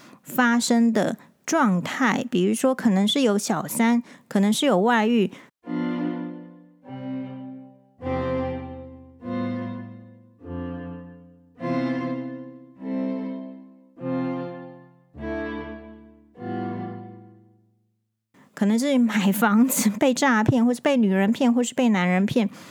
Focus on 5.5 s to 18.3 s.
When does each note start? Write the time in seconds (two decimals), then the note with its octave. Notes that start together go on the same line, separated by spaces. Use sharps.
5.64 F3 B3 D4 F4
6.83 C3 G3 C4
8.02 E2 C3 F3 C4 G4
9.21 A2 G3 B3 F4 C5
10.41 F2 D3 F3
11.59 C3 E3 B3 F4 C5
12.79 G3 C4 E4 A4 C5
13.98 C3 F3 C4 F4
15.17 D2 D3 A3 E4
16.36 A2 E3 G3 B3 F4